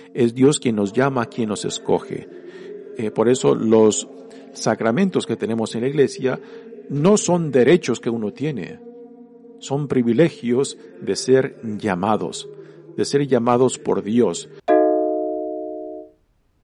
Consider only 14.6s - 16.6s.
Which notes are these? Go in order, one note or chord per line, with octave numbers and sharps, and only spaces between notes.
D#4 F#4 A4 D#5 F5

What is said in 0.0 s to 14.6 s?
Es Dios quien nos llama, quien nos escoge. Eh, por eso los sacramentos que tenemos en la iglesia no son derechos que uno tiene, son privilegios de ser llamados, de ser llamados por Dios.